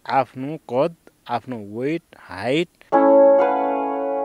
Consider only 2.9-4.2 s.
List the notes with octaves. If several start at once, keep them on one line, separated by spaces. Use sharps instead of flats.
A3 C#4 E4
B4 F5 F#5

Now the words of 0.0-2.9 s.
आफ्नो कद आफ्नो वेट हाइट